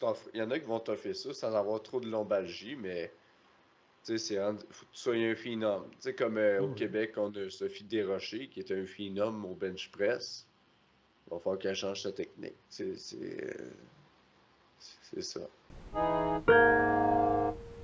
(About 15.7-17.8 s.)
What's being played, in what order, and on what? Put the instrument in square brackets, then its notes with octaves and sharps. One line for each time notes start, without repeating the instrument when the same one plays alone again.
[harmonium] E3 D#4 G#4
[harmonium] G#2 A#3 [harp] A#4 G6 G#6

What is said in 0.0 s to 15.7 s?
t'offrent. Il y en a qui vont t'offrir ça sans avoir trop de lombalgie, mais tu sais, c'est faut que tu sois un phénom. Tu sais, comme euh, au Ouais. Québec, on a Sophie Desrochers qui est un phénom au bench press. Il va falloir qu'elle change sa technique. C'est c'est, euh, ça.